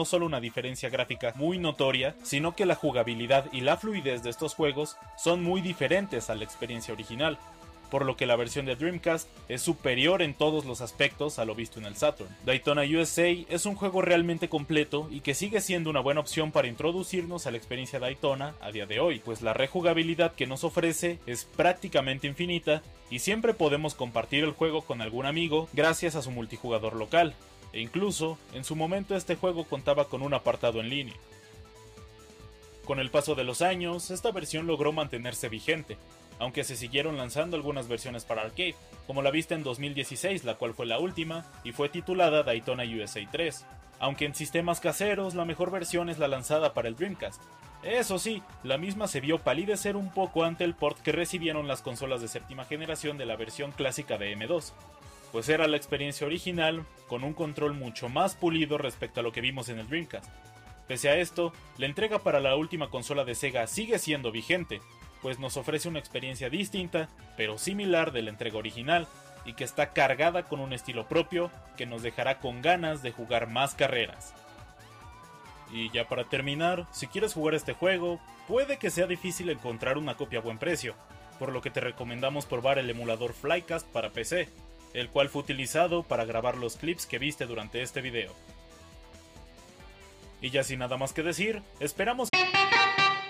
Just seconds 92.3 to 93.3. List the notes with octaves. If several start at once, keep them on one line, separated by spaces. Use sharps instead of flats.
F#4
G4
A#4
G4
G4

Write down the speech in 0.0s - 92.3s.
solo una diferencia gráfica muy notoria, sino que la jugabilidad y la fluidez de estos juegos son muy diferentes a la experiencia original, por lo que la versión de Dreamcast es superior en todos los aspectos a lo visto en el Saturn. Daytona USA es un juego realmente completo y que sigue siendo una buena opción para introducirnos a la experiencia Daytona a día de hoy, pues la rejugabilidad que nos ofrece es prácticamente infinita y siempre podemos compartir el juego con algún amigo gracias a su multijugador local, e incluso en su momento este juego contaba con un apartado en línea. Con el paso de los años, esta versión logró mantenerse vigente, aunque se siguieron lanzando algunas versiones para arcade, como la vista en 2016, la cual fue la última, y fue titulada Daytona USA 3, aunque en sistemas caseros la mejor versión es la lanzada para el Dreamcast. Eso sí, la misma se vio palidecer un poco ante el port que recibieron las consolas de séptima generación de la versión clásica de M2, pues era la experiencia original con un control mucho más pulido respecto a lo que vimos en el Dreamcast. Pese a esto, la entrega para la última consola de Sega sigue siendo vigente, pues nos ofrece una experiencia distinta, pero similar de la entrega original, y que está cargada con un estilo propio que nos dejará con ganas de jugar más carreras. Y ya para terminar, si quieres jugar este juego, puede que sea difícil encontrar una copia a buen precio, por lo que te recomendamos probar el emulador Flycast para PC, el cual fue utilizado para grabar los clips que viste durante este video. Y ya sin nada más que decir, esperamos